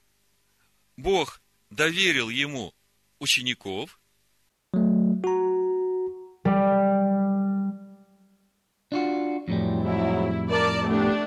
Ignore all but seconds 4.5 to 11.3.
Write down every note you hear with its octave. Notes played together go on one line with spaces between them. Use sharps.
F#3 A3
F#4 A#5
G3
D4 F4 F#4
F2 A2 E3 F#3 G3 C4
G#2 F#3 E4
A#4 D5 A5
A3 B3 D4 G4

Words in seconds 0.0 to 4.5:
Бог доверил ему учеников,